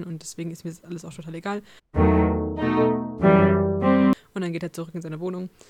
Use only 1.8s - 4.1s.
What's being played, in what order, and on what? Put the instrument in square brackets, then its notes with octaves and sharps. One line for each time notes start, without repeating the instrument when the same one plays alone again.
[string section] E2 D#3 F#3 A3
B2 A3 D#4
F#2 E3 G3
G3 C4